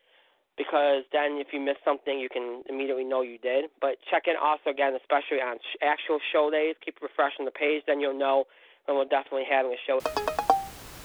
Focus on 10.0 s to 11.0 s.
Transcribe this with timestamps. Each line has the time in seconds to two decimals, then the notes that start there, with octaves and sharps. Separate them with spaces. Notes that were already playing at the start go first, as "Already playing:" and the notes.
10.06 D#5
10.17 G#4
10.28 D#5
10.39 G#5
10.50 G5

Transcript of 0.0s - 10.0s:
because then if you miss something, you can immediately know you did. But check in also again, especially on sh- actual show days. Keep refreshing the page, then you'll know when we're definitely having a show.